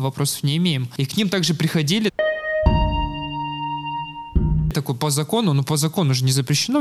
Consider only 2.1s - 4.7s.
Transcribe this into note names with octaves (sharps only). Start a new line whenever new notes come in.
D#5
D3 A#5
D#3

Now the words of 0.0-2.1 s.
вопросов не имеем. И к ним также приходили,